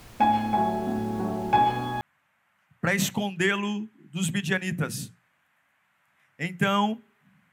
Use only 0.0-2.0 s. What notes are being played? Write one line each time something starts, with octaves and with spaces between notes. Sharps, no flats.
A2 G#5
F#3 A3 G#5
A2
F#3
A3
B2 G#5